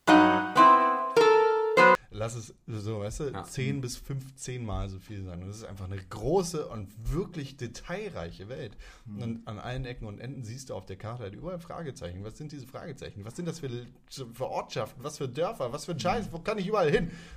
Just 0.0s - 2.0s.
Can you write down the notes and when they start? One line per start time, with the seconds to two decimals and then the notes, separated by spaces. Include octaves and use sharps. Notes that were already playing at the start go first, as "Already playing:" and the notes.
0.07 G2 F#3 D#4 D#5 F#5
0.56 B3 C4 E4
1.16 A4 A#4
1.77 F#3 B3 C5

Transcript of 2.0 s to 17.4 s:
lass es so, weißt du, Ja. 10 bis 15 Mal so viel sein. Und das ist einfach eine große und wirklich detailreiche Welt. Und an allen Ecken und Enden siehst du auf der Karte halt überall Fragezeichen. Was sind diese Fragezeichen? Was sind das für, für Ortschaften? Was für Dörfer? Was für ein Scheiß? Wo kann ich überall hin?